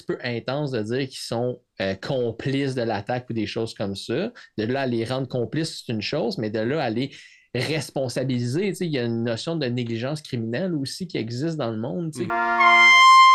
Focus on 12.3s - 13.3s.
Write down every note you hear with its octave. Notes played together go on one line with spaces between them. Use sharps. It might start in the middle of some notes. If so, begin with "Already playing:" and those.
Already playing: A#3 F4
C6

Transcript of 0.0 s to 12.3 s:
peu intenses de dire qu'ils sont euh, complices de l'attaque ou des choses comme ça. De là à les rendre complices, c'est une chose, mais de là à les responsabiliser. Il y a une notion de négligence criminelle aussi qui existe dans le monde, mm-hmm.